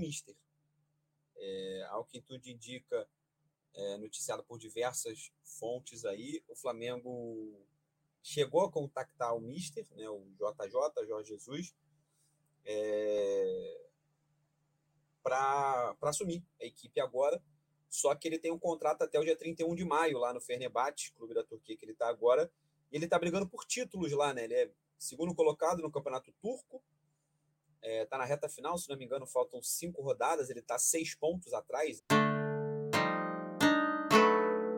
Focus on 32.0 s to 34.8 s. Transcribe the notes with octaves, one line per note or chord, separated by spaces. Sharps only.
D3 A3 D4
F3 G3 D#4
D4 D#4
F#3 A3 A4 B4